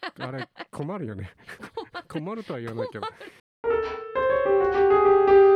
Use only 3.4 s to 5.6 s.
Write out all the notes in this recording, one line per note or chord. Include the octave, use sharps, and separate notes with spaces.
A#4
A4
C5
C#5
G4
F#4
G4
G#4
G4
G4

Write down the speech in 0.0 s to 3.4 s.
あれ困るよね。困る。とは言わないけど、